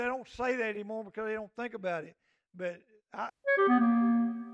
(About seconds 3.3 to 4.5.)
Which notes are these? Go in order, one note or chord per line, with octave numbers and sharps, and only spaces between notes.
C#5
G4
B3
A#3